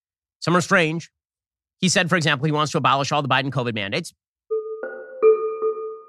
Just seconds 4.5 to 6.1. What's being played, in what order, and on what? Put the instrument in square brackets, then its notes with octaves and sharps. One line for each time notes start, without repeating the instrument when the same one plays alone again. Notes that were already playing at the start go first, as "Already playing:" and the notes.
Already playing: [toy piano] A4
C5
A4
A4